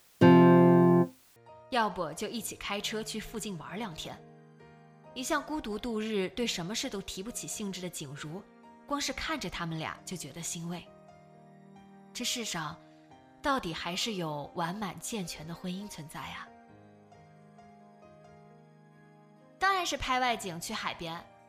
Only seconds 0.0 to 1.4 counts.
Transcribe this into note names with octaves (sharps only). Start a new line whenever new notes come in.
C3 F3